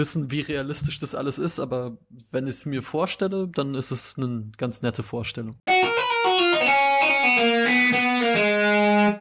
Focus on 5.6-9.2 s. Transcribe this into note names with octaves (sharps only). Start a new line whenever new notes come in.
F#4
A#4
B4
A#4
F#4
F4
D#4
B3
C#4
D#4
C#4
B3
A#3
B3
B3
A#3
G#3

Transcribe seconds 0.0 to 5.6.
wissen, wie realistisch das alles ist. Aber wenn ich es mir vorstelle, dann ist es eine ganz nette Vorstellung.